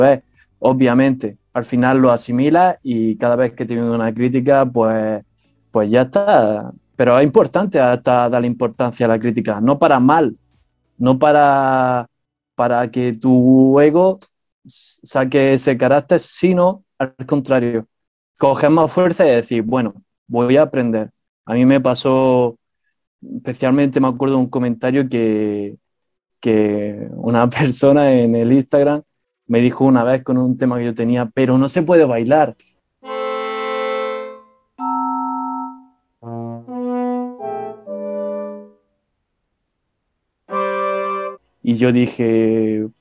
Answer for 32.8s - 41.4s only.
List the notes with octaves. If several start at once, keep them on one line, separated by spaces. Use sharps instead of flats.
A3 C4 C5
C4 F#5 A5 A#5 E6
A#2
B3
A#1 B2 A3 G#4 E5 G5
G#3 D4 B4 D5
G3 C5 D5